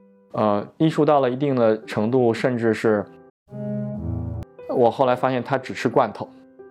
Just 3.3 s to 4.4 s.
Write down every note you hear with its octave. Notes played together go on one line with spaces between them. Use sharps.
C3 G#3
E2 A2